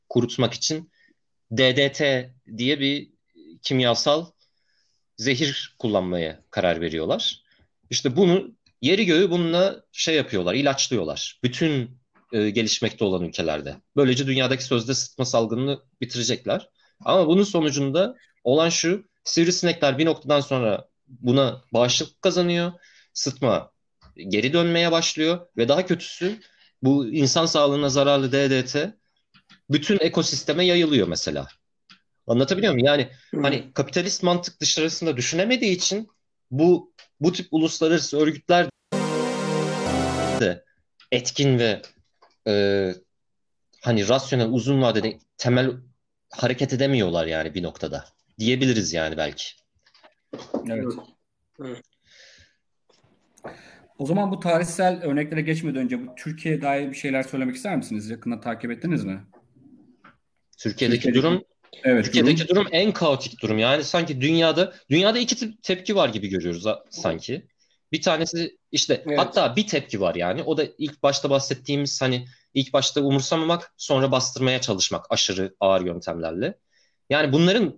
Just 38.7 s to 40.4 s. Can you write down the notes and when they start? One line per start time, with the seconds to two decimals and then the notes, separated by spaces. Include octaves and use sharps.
38.92 D#3 G3 B3 A#4 C5
39.85 E2 C3 D#3 G3 C4 E5 F#5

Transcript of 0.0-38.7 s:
kurutmak için DDT diye bir kimyasal zehir kullanmaya karar veriyorlar. İşte bunu yeri göğü bununla şey yapıyorlar, ilaçlıyorlar. Bütün e, gelişmekte olan ülkelerde. Böylece dünyadaki sözde sıtma salgınını bitirecekler. Ama bunun sonucunda olan şu, sivrisinekler bir noktadan sonra buna bağışıklık kazanıyor. Sıtma geri dönmeye başlıyor ve daha kötüsü bu insan sağlığına zararlı DDT bütün ekosisteme yayılıyor mesela. Anlatabiliyor muyum? Yani hani kapitalist mantık dışarısında düşünemediği için bu bu tip uluslararası örgütler